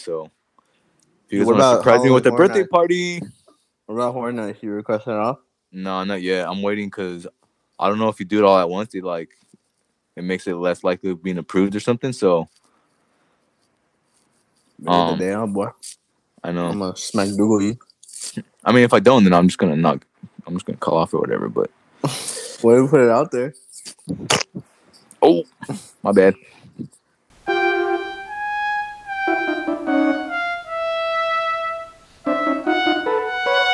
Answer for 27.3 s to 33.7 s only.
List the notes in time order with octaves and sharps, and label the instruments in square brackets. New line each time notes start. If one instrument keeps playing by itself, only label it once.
[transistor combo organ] F4 G4 [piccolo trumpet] G5
[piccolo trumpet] G5
G#5
G5
[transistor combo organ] E4 F#4
D#4 F4
D4 E4
[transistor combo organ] C#4 D#4 [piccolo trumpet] F#5
[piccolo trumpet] F5
E5
[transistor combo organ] C4 D4 [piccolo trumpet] E5
[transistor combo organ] C#4 D#4
[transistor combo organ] D#4 F4 [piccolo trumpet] F#5
[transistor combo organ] D#4 F4
[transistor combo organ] A4 B4 [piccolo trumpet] F#5
[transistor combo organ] B4 C#5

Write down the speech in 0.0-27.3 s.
So if you guys What want to surprise me with a birthday Night? party, What about Horror Night? You requesting it off? no, not yet. I'm waiting because I don't know if you do it all at once, it like it makes it less likely of being approved or something. So Um, the day on, boy. I know. I'm gonna smack Google you. I mean, if I don't, then I'm just gonna knock. I'm just gonna call off or whatever. But Well, we put it out there. Oh, my bad.